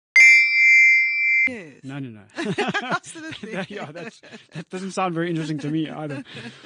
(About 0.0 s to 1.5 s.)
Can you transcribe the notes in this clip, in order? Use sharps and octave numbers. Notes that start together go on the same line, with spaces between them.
C7 D7